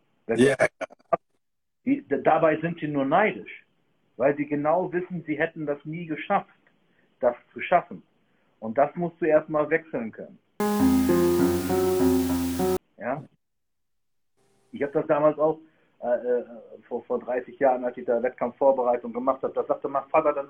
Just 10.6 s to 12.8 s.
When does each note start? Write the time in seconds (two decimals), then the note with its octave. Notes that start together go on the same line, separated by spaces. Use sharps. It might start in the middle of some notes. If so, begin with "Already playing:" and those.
Already playing: G#3
10.79 F2
11.09 F3
11.39 F#2
11.69 F#3
11.99 F2
12.29 F2
12.59 F#3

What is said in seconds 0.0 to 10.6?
Yeah. Die, dabei sind sie nur neidisch, weil sie genau wissen, sie hätten das nie geschafft, das zu schaffen. Und das musst du erstmal wechseln können.